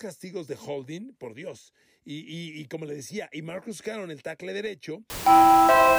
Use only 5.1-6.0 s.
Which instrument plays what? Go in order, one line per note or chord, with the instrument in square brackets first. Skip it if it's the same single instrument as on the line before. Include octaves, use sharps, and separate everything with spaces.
[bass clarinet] E4 [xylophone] G5
[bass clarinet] C5 [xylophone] E5